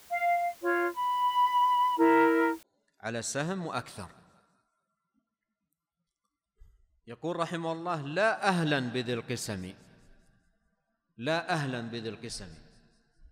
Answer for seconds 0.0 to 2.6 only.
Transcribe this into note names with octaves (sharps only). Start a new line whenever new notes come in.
F5
F4 C#5
B5
E4 A#4